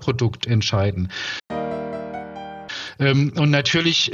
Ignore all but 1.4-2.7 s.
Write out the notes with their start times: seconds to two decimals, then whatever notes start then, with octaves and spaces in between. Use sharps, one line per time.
1.50 D#2 D#3 G3 A#3 D#5
1.71 E5
1.93 E5
2.14 F#5
2.36 G5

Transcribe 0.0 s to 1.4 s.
Produkt entscheiden.